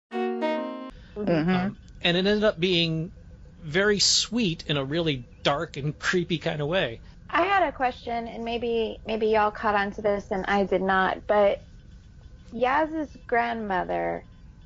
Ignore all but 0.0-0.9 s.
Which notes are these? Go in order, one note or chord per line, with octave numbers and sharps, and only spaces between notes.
A#3 F#4
D#4
C4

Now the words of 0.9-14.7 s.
Mm-hmm. Um, and it ended up being very sweet in a really dark and creepy kind of way. I had a question, and maybe maybe y'all caught on to this and I did not, but Yaz's grandmother